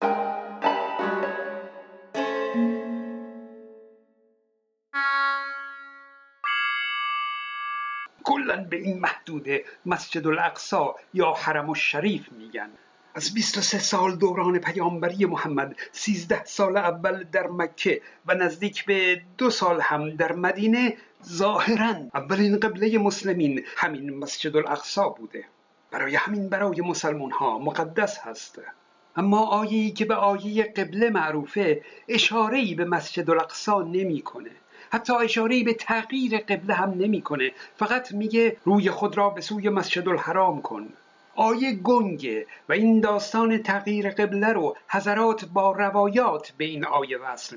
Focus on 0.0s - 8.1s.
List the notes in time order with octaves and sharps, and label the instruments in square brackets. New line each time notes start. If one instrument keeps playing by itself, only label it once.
[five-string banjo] G#3 A#4 G5
G4 A5 B5
G3 G#3 F#4
C#5
[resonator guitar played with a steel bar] A3 C#4 C5
[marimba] A#3
[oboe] C#4
[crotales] D6 F6 G#6 C7 C#7 F#7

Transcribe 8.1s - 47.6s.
کلا به این محدوده مسجد الاقصا یا حرم الشریف میگن. از 23 سال دوران پیامبری محمد 13 سال اول در مکه و نزدیک به دو سال هم در مدینه ظاهرا اولین قبله مسلمین همین مسجد الاقصا بوده. برای همین برای مسلمون ها مقدس هست. اما آیه‌ای که به آیه قبله معروفه اشاره‌ای به مسجد الاقصا نمی‌کنه. حتی اشاره‌ای به تغییر قبله هم نمی‌کنه. فقط میگه روی خود را به سوی مسجد الحرام کن. آیه گنگه و این داستان تغییر قبله رو حضرات با روایات به این آیه وصل